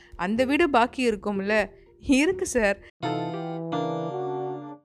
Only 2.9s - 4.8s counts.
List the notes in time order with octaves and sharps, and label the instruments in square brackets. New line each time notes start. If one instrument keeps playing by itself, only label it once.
[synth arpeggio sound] C3 D#4 A4 [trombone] E3 [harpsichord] F4 F#5
[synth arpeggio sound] G4
[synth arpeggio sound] C#3 D4 [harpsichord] A#3
[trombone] F#4